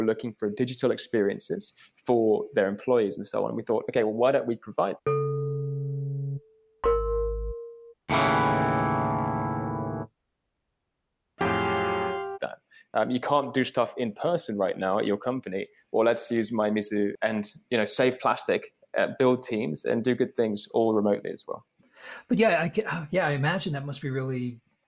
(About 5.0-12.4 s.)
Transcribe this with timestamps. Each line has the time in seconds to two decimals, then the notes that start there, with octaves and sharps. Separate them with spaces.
5.07 C#3 A4
6.84 G#1 A#4 C6
8.10 D#2 A2 C#3 E3
11.41 F2 A2 F#3 F4 G4 G#4 F5 C6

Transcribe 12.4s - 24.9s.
that? Um, you can't do stuff in person right now at your company. Well, let's use MyMizu and you know save plastic, uh, build teams, and do good things all remotely as well. But yeah, I, yeah, I imagine that must be really